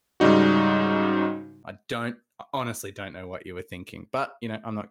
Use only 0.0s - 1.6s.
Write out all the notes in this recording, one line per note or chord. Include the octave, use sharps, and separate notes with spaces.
G#2 C#3 G3 D#4 F#4